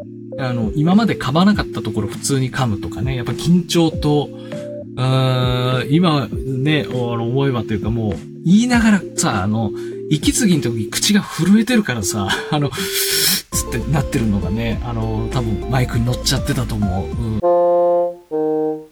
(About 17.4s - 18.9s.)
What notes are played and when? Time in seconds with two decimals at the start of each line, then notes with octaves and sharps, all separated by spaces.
17.43 F3
18.32 D#3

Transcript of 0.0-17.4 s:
あの、今まで噛まなかったところ普通に噛むとかね、やっぱ緊張と、うーん今ね、あの思えばというかもう、言いながらさ、あの、息継ぎの時口が震えてるからさ、 あの、つってなってるのがね、あの、多分マイクに乗っちゃってたと思